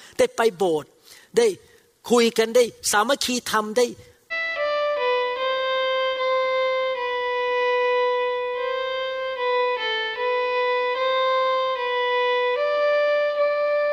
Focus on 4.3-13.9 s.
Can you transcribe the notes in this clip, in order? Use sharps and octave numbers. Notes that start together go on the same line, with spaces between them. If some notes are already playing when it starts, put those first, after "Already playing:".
Already playing: E5
D5
B4
C5
C5
B4
C5
B4
A4
B4
C5
B4
D5
D5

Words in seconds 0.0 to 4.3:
ได้ไปโบสถ์ได้คุยกันได้สามัคคีธรรมได้